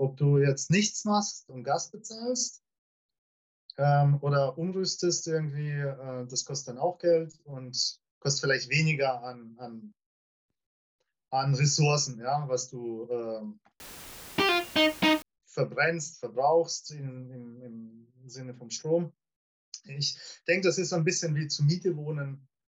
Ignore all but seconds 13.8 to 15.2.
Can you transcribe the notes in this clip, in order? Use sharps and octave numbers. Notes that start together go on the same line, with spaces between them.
G4
F4
D#4
D#4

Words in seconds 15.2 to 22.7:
verbrennst, verbrauchst in, in, im Sinne vom Strom. Ich denke, das ist so ein bisschen wie zu Miete wohnen